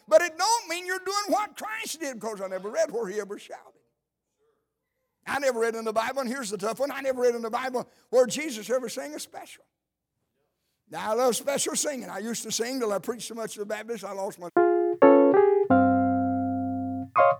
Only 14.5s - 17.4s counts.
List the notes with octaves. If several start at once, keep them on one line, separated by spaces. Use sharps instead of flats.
F4 G#4
C#4 F4 A4 B4 C#5
G4 G#4
G2 C4 F5
C#5 D#5 F5 C6 C#6 D#6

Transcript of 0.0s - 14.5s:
But it don't mean you're doing what Christ did because I never read where he ever shouted. I never read in the Bible, and here's the tough one. I never read in the Bible where Jesus ever sang a special. Now, I love special singing. I used to sing till I preached so much to the Baptists, I lost my